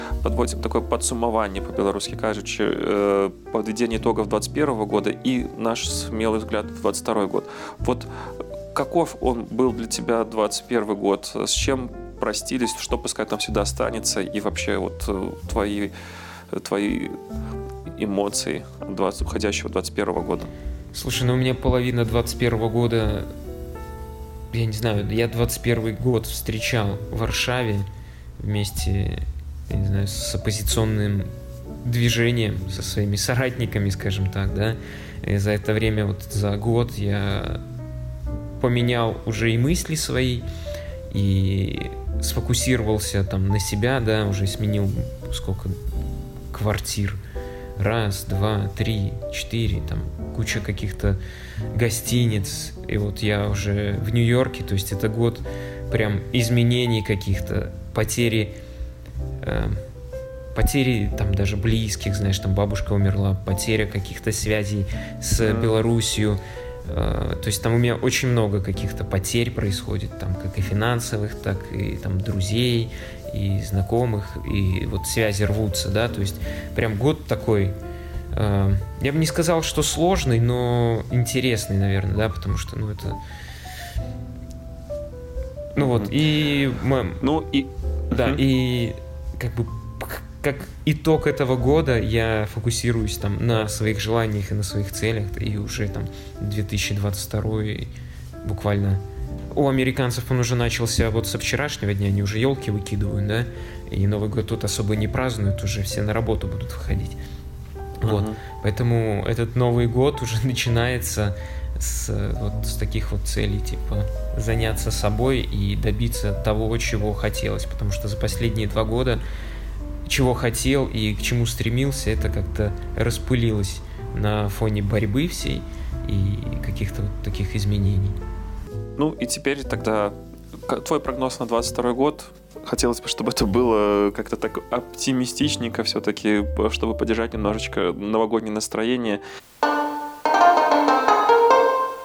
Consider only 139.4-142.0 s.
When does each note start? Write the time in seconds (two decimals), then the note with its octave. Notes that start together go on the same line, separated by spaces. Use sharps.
139.63 D4
140.25 D#4
140.34 G4
140.41 F4
140.57 D#4
140.71 D4
140.88 C4
141.08 G#4
141.29 A#4
141.50 C5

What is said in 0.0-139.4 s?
подводим такое подсуммование, по-белорусски кажучи, э, подведение итогов 21 года и наш смелый взгляд в 22 год. Вот каков он был для тебя 21 год? С чем простились, что пускай там всегда останется, и вообще вот э, твои, твои эмоции 20, уходящего 21 года? Слушай, ну у меня половина 21 года, я не знаю, я 21 год встречал в Варшаве вместе, я не знаю, с оппозиционным движением, со своими соратниками, скажем так, да. И за это время, вот за год я поменял уже и мысли свои, и сфокусировался там на себя, да, уже сменил сколько квартир. Раз, два, три, четыре, там куча каких-то гостиниц. И вот я уже в Нью-Йорке, то есть это год прям изменений каких-то, потери, э, потери там даже близких, знаешь, там бабушка умерла, потеря каких-то связей с Белоруссией, то есть там у меня очень много каких-то потерь происходит, там как и финансовых, так и там друзей, и знакомых, и вот связи рвутся, да, то есть прям год такой, э, я бы не сказал, что сложный, но интересный, наверное, да, потому что, ну, это Ну вот, и... мы- Ну и... Да, и как бы как итог этого года я фокусируюсь там на своих желаниях и на своих целях, и уже там 2022 буквально у американцев он уже начался вот со вчерашнего дня, они уже елки выкидывают, да, и Новый год тут особо не празднуют, уже все на работу будут выходить. Вот, Мгм. поэтому этот Новый год уже начинается с, вот, с таких вот целей, типа заняться собой и добиться того, чего хотелось. Потому что за последние два года чего хотел и к чему стремился, это как-то распылилось на фоне борьбы всей и каких-то вот таких изменений. Ну и теперь тогда твой прогноз на 22 год. Хотелось бы, чтобы это было как-то так оптимистичненько все-таки, чтобы поддержать немножечко новогоднее настроение.